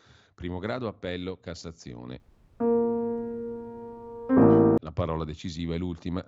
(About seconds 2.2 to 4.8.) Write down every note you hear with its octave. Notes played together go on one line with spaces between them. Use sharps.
A#3
C4
A1 A2 A#3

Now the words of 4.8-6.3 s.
La parola decisiva è l'ultima.